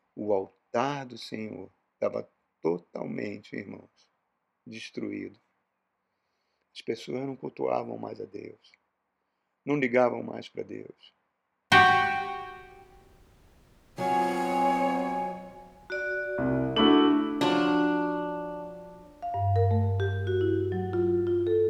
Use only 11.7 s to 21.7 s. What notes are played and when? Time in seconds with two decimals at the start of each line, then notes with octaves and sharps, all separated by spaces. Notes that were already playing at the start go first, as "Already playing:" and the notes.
11.72 F#4 G4
13.98 B2 F#3 C4 F4 C#5 G#5
15.90 F#4 D5
16.38 C2
16.76 A3 D4 E4 F#4
17.41 F3 F#3 D4
19.22 F5
19.34 G2
19.56 A#4
19.71 A3
20.00 G4
20.27 F#4
20.41 E4
20.72 F#3
20.93 F4
21.27 F4
21.47 A4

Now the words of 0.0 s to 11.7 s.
o altar do Senhor estava totalmente, irmãos, destruído. As pessoas não cultuavam mais a Deus, não ligavam mais para Deus.